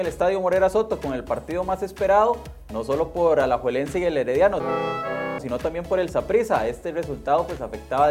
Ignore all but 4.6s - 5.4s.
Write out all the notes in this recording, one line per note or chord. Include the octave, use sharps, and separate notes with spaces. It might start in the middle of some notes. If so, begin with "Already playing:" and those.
Already playing: C3 E3 G#3
E5
C3 E3 G3 C#5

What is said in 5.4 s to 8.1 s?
sino también por el Saprissa. Este resultado pues afectaba